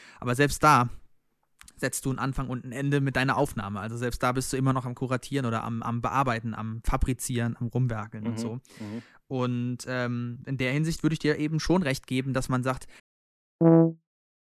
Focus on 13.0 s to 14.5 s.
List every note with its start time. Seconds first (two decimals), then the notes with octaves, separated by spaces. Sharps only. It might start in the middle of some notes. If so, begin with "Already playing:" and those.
13.62 E3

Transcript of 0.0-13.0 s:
Aber selbst da setzt du einen Anfang und ein Ende mit deiner Aufnahme. Also selbst da bist du immer noch am Kuratieren oder am, am Bearbeiten, am Fabrizieren, am Rumwerkeln mhm, und so. Mhm. Und ähm, in der Hinsicht würde ich dir eben schon recht geben, dass man sagt,